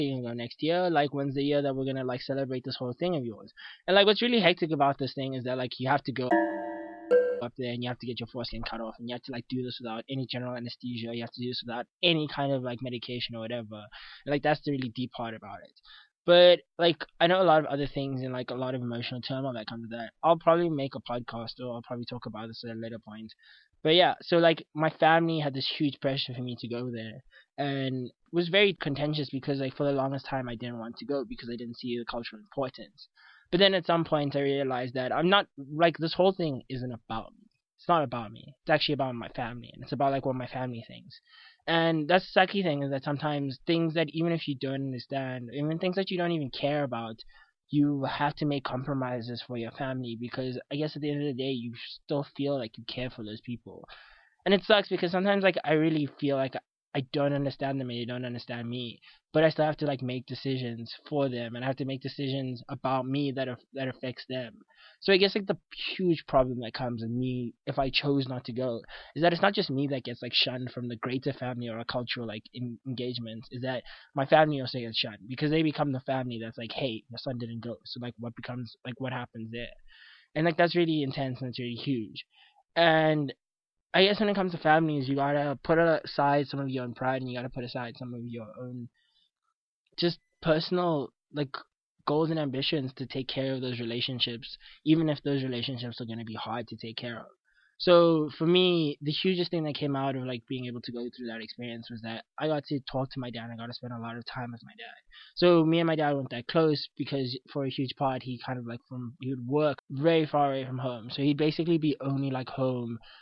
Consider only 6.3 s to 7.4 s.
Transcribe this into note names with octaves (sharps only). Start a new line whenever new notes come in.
D#4 E4 D5 F5
B4 C#5